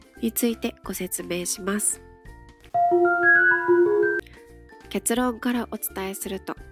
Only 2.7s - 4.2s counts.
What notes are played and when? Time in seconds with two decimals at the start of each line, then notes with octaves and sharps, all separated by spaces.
2.74 F5
2.91 F4
3.05 F6
3.23 G#6
3.35 F#6
3.51 B5
3.68 F4
3.86 G#4
4.03 G6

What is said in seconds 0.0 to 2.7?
についてご説明します。